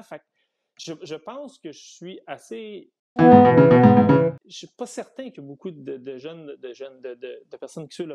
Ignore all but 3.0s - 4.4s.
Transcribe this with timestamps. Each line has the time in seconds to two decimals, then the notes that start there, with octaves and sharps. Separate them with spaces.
3.18 E3 B3
3.32 G#2
3.45 B2 E3
3.57 C#3
3.70 B2 B3
3.84 G#2
3.97 G#2 E3
4.09 C#3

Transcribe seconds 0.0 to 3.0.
Fait je, pense que je suis assez.